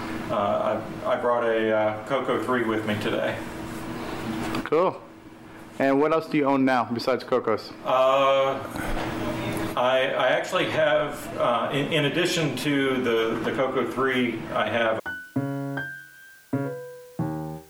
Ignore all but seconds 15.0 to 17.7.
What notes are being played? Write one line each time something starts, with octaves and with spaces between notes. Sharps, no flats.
F#6
C#3
G6
C#3
B4
D#2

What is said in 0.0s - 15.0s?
Uh, I, I brought a uh, Coco 3 with me today. Cool. And what else do you own now besides Cocos? Uh, I, I actually have, uh, in, in addition to the, the Coco 3, I have,